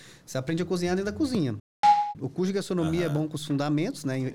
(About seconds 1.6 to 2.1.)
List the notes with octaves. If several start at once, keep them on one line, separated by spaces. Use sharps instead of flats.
G#5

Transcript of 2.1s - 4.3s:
O curso de gastronomia é bom com os fundamentos, né?